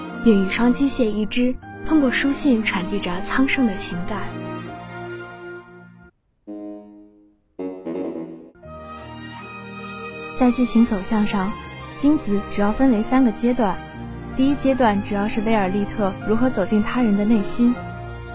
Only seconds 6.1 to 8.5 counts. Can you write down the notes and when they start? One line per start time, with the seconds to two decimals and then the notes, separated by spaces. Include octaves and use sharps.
6.47 G#2
7.59 F#2
7.86 E2
7.94 F#2
8.03 E2
8.14 E2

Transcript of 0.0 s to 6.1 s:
用一双机械一只，通过书信传递着苍生的情感。